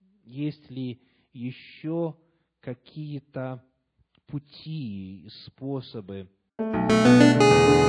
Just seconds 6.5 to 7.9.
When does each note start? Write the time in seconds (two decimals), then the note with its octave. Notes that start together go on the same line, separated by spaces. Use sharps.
6.59 A3
6.74 B1
6.89 B1 A3
7.05 B2 B3
7.20 A3 D4
7.35 D3
7.40 G#4
7.51 E2
7.66 D3